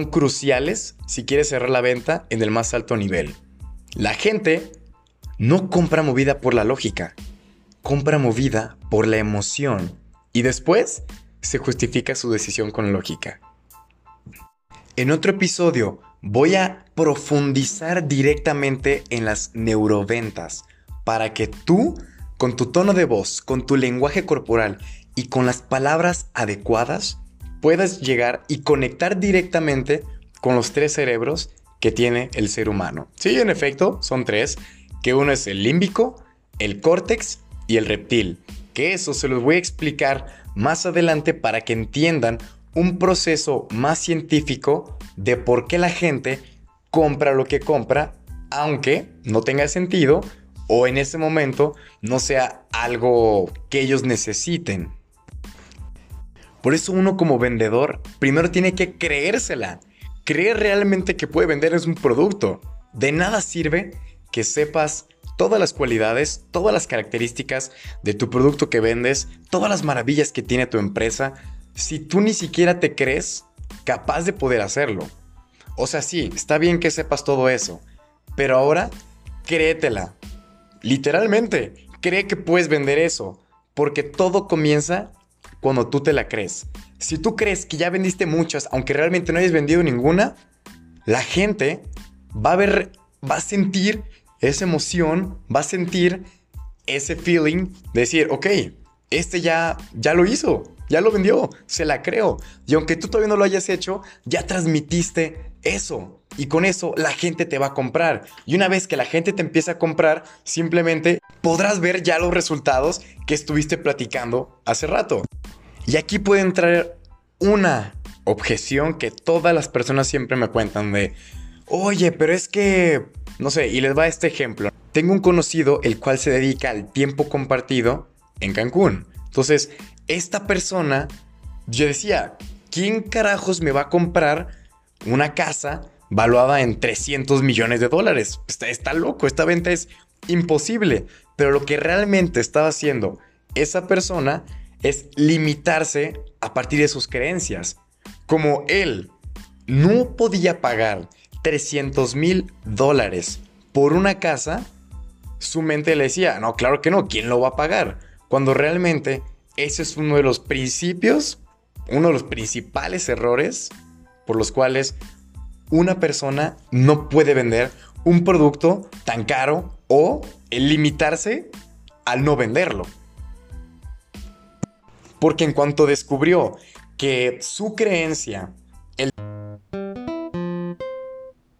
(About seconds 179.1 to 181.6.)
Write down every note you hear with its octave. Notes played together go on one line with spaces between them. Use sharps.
G#2
G3
B3
E4
F3
C5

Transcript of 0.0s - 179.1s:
cruciales si quieres cerrar la venta en el más alto nivel. La gente no compra movida por la lógica, compra movida por la emoción y después se justifica su decisión con lógica. En otro episodio voy a profundizar directamente en las neuroventas para que tú, con tu tono de voz, con tu lenguaje corporal y con las palabras adecuadas, puedas llegar y conectar directamente con los tres cerebros que tiene el ser humano. Sí, en efecto, son tres, que uno es el límbico, el córtex y el reptil, que eso se los voy a explicar más adelante para que entiendan un proceso más científico de por qué la gente compra lo que compra, aunque no tenga sentido o en ese momento no sea algo que ellos necesiten. Por eso uno como vendedor primero tiene que creérsela. Creer realmente que puede vender es un producto. De nada sirve que sepas todas las cualidades, todas las características de tu producto que vendes, todas las maravillas que tiene tu empresa, si tú ni siquiera te crees capaz de poder hacerlo. O sea, sí, está bien que sepas todo eso, pero ahora créetela. Literalmente, cree que puedes vender eso, porque todo comienza cuando tú te la crees. Si tú crees que ya vendiste muchas, aunque realmente no hayas vendido ninguna, la gente va a ver, va a sentir esa emoción, va a sentir ese feeling de decir, ok, este ya, ya lo hizo, ya lo vendió, se la creo. Y aunque tú todavía no lo hayas hecho, ya transmitiste eso. Y con eso la gente te va a comprar. Y una vez que la gente te empieza a comprar, simplemente podrás ver ya los resultados que estuviste platicando hace rato. Y aquí puede entrar una objeción que todas las personas siempre me cuentan de, oye, pero es que, no sé, y les va este ejemplo. Tengo un conocido el cual se dedica al tiempo compartido en Cancún. Entonces, esta persona, yo decía, ¿quién carajos me va a comprar una casa valuada en 300 millones de dólares? Está, está loco, esta venta es imposible. Pero lo que realmente estaba haciendo esa persona es limitarse a partir de sus creencias. como él no podía pagar 300 mil dólares por una casa, su mente le decía, no, claro que no, ¿quién lo va a pagar? Cuando realmente ese es uno de los principios, uno de los principales errores por los cuales una persona no puede vender un producto tan caro o el limitarse al no venderlo. Porque en cuanto descubrió que su creencia, el